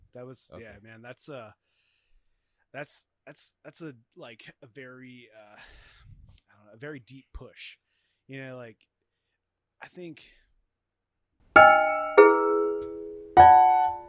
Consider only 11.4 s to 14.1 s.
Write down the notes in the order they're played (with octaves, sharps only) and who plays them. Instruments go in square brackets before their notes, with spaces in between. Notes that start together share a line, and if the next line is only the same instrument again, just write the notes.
[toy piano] D4 D#5 G5 [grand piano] E6 F6 C#7
[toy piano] E4 G#4 B4
[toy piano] F4 D5 [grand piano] F#5 A5